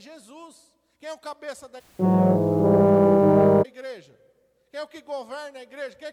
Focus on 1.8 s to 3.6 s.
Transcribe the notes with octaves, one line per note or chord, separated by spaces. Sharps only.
G#2 E3 F#3
G3
G#2 D#3